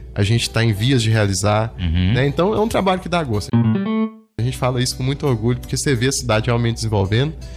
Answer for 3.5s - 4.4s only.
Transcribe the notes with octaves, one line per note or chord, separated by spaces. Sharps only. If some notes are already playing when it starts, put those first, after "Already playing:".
A#2
A2
G3
A3